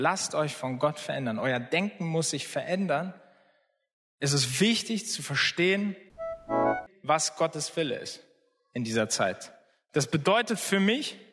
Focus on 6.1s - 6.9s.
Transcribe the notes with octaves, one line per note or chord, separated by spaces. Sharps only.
E5
B2 A3 C#4 E4 E5
F#5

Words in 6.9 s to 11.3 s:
was Gottes Wille ist in dieser Zeit. Das bedeutet für mich,